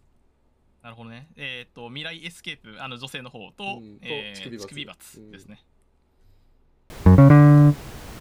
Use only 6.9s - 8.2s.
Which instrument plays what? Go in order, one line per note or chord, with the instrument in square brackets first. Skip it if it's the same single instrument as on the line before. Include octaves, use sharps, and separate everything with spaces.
[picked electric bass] F#2
C#3
D3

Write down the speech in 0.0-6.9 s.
なるほどね。えっ、と、未来エスケープ、あの女性の方と、うんとえー乳首罰乳首罰ですね。